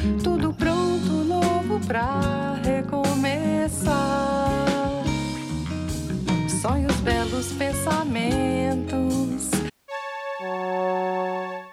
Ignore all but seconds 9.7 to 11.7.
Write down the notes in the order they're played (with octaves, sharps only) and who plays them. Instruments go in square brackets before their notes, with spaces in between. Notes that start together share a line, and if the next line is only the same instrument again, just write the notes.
[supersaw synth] C#5 A5
[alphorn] F#3